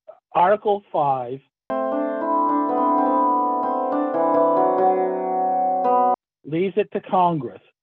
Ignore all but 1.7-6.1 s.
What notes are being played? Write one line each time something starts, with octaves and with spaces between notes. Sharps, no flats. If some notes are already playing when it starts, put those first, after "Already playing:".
Already playing: A3 C4
D4
E4
D4
B3
C4
C4
B3
C4
D4
E3
E3
F#3
F#3
B3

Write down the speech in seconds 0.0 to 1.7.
Article Five